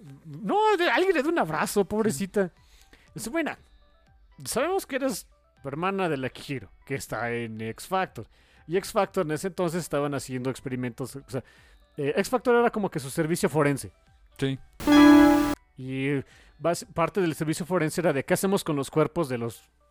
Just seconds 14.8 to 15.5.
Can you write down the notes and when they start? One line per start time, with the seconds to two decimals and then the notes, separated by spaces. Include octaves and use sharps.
14.87 D4
14.92 G#5
14.97 E4